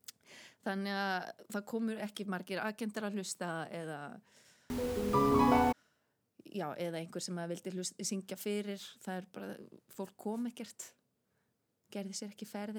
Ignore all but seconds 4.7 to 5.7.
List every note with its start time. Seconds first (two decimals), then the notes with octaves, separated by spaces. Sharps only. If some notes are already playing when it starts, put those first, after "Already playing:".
Already playing: E2
4.78 B3
4.96 G#3
5.13 C#3 B5 D6
5.31 E2 C#6
5.39 G#5 B5
5.48 B3 F#5 A5